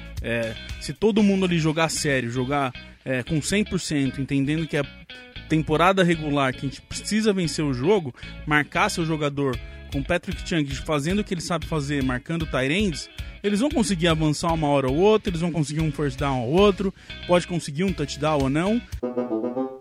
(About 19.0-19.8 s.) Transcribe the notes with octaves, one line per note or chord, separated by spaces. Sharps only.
B2
B2
A2
B2
C3